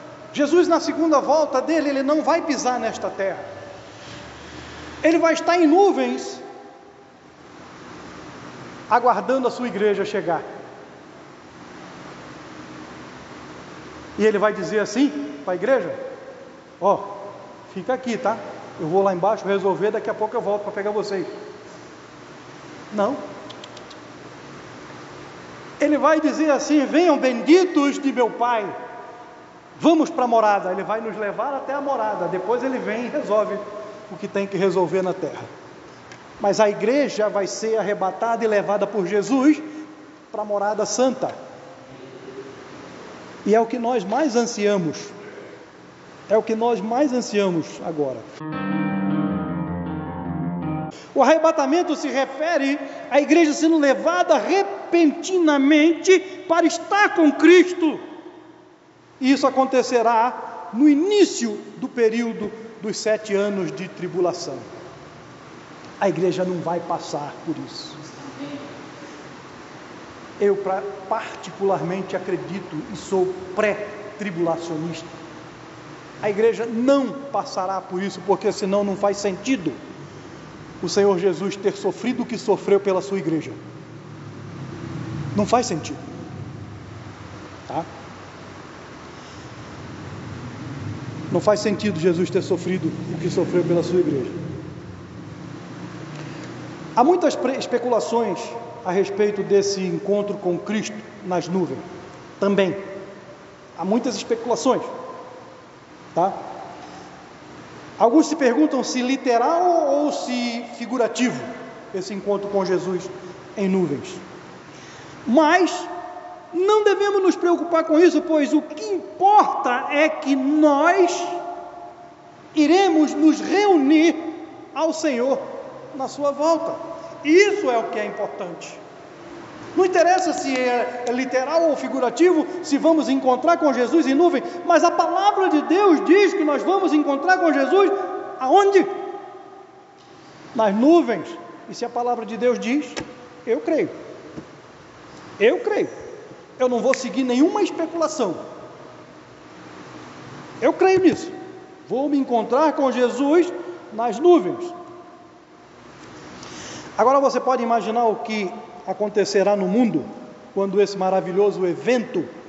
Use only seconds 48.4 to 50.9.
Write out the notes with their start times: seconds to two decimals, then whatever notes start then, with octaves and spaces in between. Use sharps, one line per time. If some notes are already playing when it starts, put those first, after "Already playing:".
Already playing: D#3
48.52 G2 C4
48.72 D#3
48.91 G2
49.10 D#3
49.29 F2
49.48 F2
49.67 F2
49.86 D#3
50.06 F2
50.25 F2
50.43 F2
50.62 D#3